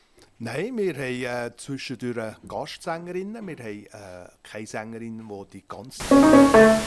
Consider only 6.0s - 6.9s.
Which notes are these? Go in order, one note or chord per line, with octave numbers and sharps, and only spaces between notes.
C#4
D#4
C#4
A3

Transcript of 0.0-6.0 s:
Nein, wir haben äh, zwischendurch Gastsängerinnen. Wir haben äh, keine Sängerin, die die ganze